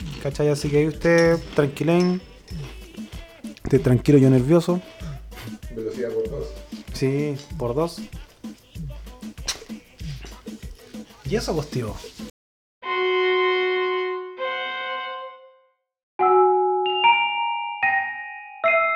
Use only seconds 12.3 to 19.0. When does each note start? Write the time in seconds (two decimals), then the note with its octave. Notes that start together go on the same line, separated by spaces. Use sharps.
12.84 F#4 C6
14.38 C5 F#5
16.19 F#4 F#5 G#5 E6
16.86 F7
17.04 A#5 D7
17.83 G5 A#6 D#7
18.64 E5 E6 C7 D#7